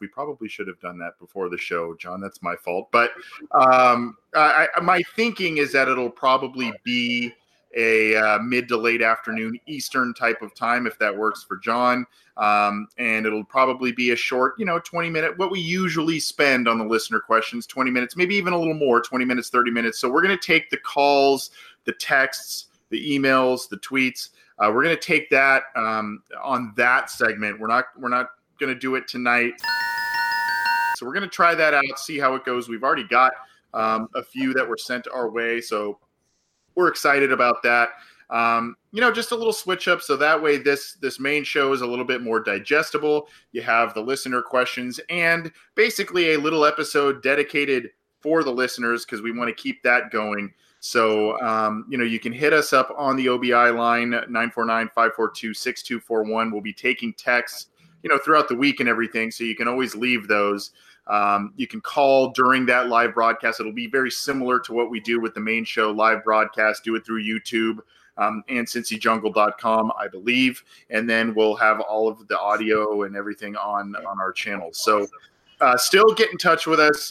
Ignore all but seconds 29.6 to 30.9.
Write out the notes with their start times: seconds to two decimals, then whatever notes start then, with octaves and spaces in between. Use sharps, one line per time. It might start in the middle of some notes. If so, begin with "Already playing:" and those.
29.64 A#5 F#6 A6
29.80 A#6
29.98 A6
30.14 A#5 F#6 A#6
30.32 A6
30.48 G6
30.65 A#5 F#6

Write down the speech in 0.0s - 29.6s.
We probably should have done that before the show, John. That's my fault. But um, I, my thinking is that it'll probably be a uh, mid to late afternoon Eastern type of time, if that works for John. Um, and it'll probably be a short, you know, 20 minute, what we usually spend on the listener questions, 20 minutes, maybe even a little more, 20 minutes, 30 minutes. So we're going to take the calls, the texts, the emails, the tweets. Uh, we're going to take that um, on that segment. We're not, we're not going to do it tonight.